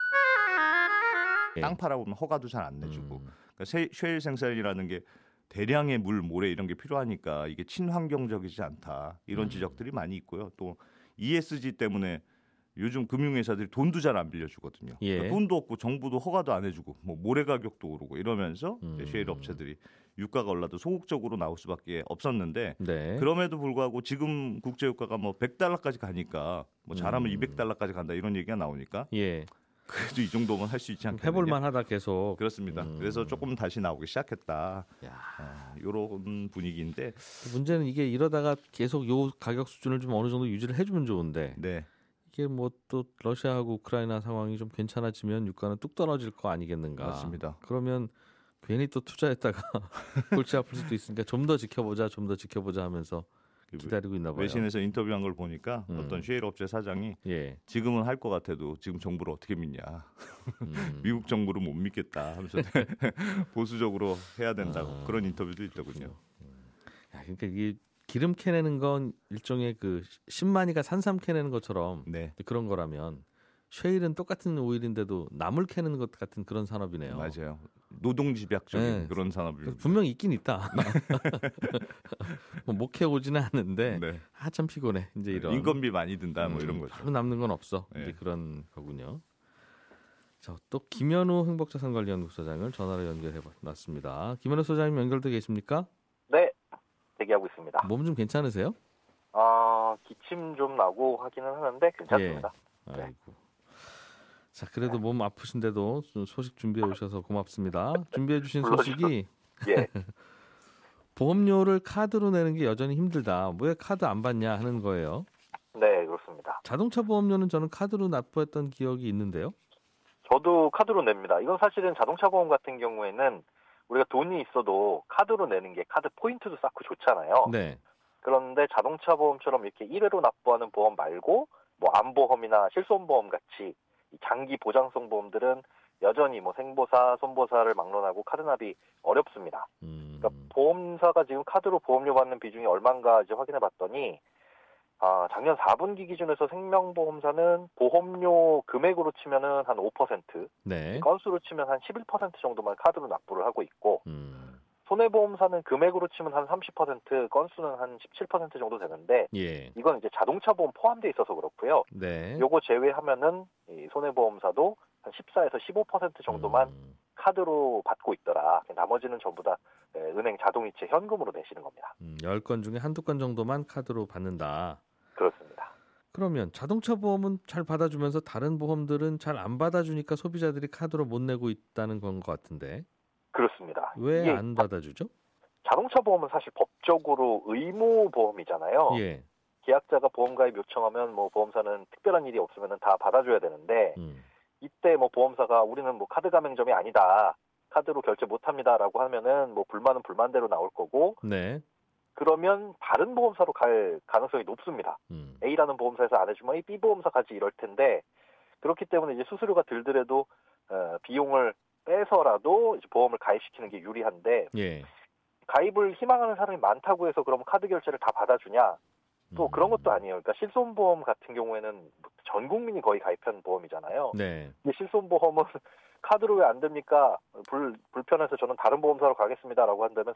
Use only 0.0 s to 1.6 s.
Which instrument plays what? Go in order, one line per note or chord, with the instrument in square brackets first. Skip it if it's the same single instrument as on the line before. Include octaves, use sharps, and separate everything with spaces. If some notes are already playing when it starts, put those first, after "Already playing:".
Already playing: [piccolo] F#6
[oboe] C#5
C5
G#4
F#4
[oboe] D#4 [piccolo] G#6
[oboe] F4
G#4
[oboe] A#4 [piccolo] F6
[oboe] F4 [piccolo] F#6
[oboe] F#4 [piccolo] F6
[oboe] G#4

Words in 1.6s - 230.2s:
예. 땅 팔아보면 허가도 잘안 내주고 음. 그러니까 쉐- 쉐일 생산이라는 게 대량의 물, 모래 이런 게 필요하니까 이게 친환경적이지 않다 이런 음. 지적들이 많이 있고요. 또 ESG 때문에 요즘 금융회사들이 돈도 잘안 빌려주거든요. 예. 그러니까 돈도 없고 정부도 허가도 안 해주고 뭐 모래 가격도 오르고 이러면서 음. 쉐일 업체들이 유가가 올라도 소극적으로 나올 수밖에 없었는데 네. 그럼에도 불구하고 지금 국제 유가가 뭐 100달러까지 가니까 뭐 잘하면 음. 200달러까지 간다 이런 얘기가 나오니까 예. 그래도 이 정도면 할수 있지 않겠느냐. 해볼 만하다 계속. 그렇습니다. 음. 그래서 조금 다시 나오기 시작했다. 야. 어, 이런 분위기인데 문제는 이게 이러다가 계속 요 가격 수준을 좀 어느 정도 유지를 해주면 좋은데 네. 이게 뭐또 러시아하고 우크라이나 상황이 좀 괜찮아지면 유가는 뚝 떨어질 거 아니겠는가. 맞습니다. 그러면 괜히 또 투자했다가 골치 아플 수도 있으니까 좀더 지켜보자, 좀더 지켜보자 하면서 기다리고 있나 봐요. 외신에서 인터뷰한 걸 보니까 음. 어떤 쉐일 업체 사장이 예. 지금은 할것 같아도 지금 정부를 어떻게 믿냐. 음. 미국 정부를 못 믿겠다 하면서 보수적으로 해야 된다고 아. 그런 인터뷰도 있더군요. 야, 그러니까 이게 기름 캐내는 건 일종의 그 신만이가 산삼 캐내는 것처럼 네. 그런 거라면 쉐일은 똑같은 오일인데도 나물 캐는 것 같은 그런 산업이네요. 맞아요. 노동 집약적인 네. 그런. 그래서 분명히 있긴 있다. 뭐 목해 오지는 않는데 네. 아참 피곤해. 이제 이런 인건비 많이 든다 뭐 음, 이런 거죠. 바로 남는 건 없어. 네. 이제 그런 거군요. 자, 또 김현우 행복자산관리연구소장을 전화로 연결해 봤습니다. 김현우 소장님 연결돼 계십니까? 네, 대기하고 있습니다. 몸좀 괜찮으세요? 아, 기침 좀 나고 하기는 하는데 괜찮습니다. 예. 아이고. 자, 그래도 몸 아프신데도 소식 준비해 오셔서 고맙습니다. 준비해 주신 소식이 예. 보험료를 카드로 내는 게 여전히 힘들다. 왜 카드 안 받냐 하는 거예요. 네, 그렇습니다. 자동차 보험료는 저는 카드로 납부했던 기억이 있는데요. 저도 카드로 냅니다. 이건 사실은 자동차 보험 같은 경우에는 우리가 돈이 있어도 카드로 내는 게 카드 포인트도 쌓고 좋잖아요. 네. 그런데 자동차 보험처럼 이렇게 1회로 납부하는 보험 말고 뭐 암보험이나 실손보험 같이 이 장기 보장성 보험들은 여전히 뭐 생보사, 손보사를 막론하고 카드 납이 어렵습니다. 음. 그러니까 보험사가 지금 카드로 보험료 받는 비중이 얼마인가 이제 확인해 봤더니 아, 작년 4분기 기준에서 생명보험사는 보험료 금액으로 치면은 한 5%, 네. 건수로 치면 한11% 정도만 카드로 납부를 하고 있고 음. 손해보험사는 금액으로 치면 한 30%, 건수는 한17% 정도 되는데 예. 이건 이제 자동차 보험 포함돼 있어서 그렇고요. 네. 요거 제외하면은 이 손해보험사도 한 14에서 15% 정도만 음. 카드로 받고 있더라. 나머지는 전부 다 예, 은행 자동이체 현금으로 내시는 겁니다. 음, 10건 중에 한두 건 정도만 카드로 받는다. 그러면 자동차 보험은 잘 받아주면서 다른 보험들은 잘안 받아주니까 소비자들이 카드로 못 내고 있다는 건것 같은데 그렇습니다. 왜안 받아주죠? 자동차 보험은 사실 법적으로 의무 보험이잖아요. 예. 계약자가 보험 가입 요청하면 뭐 보험사는 특별한 일이 없으면 다 받아줘야 되는데 음. 이때 뭐 보험사가 우리는 뭐 카드 가맹점이 아니다. 카드로 결제 못 합니다라고 하면은 뭐 불만은 불만대로 나올 거고 네. 그러면 다른 보험사로 갈 가능성이 높습니다. 음. A라는 보험사에서 안 해주면 이 B 보험사 가지 이럴 텐데 그렇기 때문에 이제 수수료가 들더라도 어, 비용을 빼서라도 이제 보험을 가입시키는 게 유리한데 예. 가입을 희망하는 사람이 많다고 해서 그럼 카드 결제를 다 받아주냐? 또 음. 그런 것도 아니에요. 그러니까 실손보험 같은 경우에는 전 국민이 거의 가입한 보험이잖아요. 네. 근데 실손보험은 카드로 왜안 됩니까? 불, 불편해서 저는 다른 보험사로 가겠습니다라고 한다면